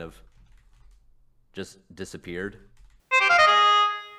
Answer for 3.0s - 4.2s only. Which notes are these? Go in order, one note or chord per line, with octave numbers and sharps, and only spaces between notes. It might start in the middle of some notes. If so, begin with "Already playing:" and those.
C5
G4
F5
D#5
G#4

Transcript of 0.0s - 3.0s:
of just disappeared